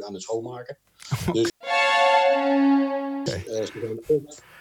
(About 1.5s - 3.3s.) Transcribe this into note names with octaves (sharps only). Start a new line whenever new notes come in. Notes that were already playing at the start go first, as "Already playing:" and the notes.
C#5 F5 F#5 A5
C#4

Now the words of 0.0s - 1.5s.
aan het schoonmaken. Okay. Dus